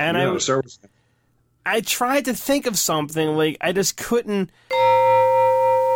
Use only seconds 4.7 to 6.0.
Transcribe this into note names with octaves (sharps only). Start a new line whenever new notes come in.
C5 A#5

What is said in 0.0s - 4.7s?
And know, I Wars- I tried to think of something like I just couldn't.